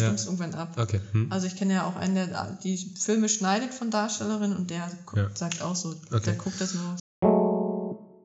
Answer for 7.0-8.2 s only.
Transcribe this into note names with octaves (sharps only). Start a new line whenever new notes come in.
F#3 G#3 A3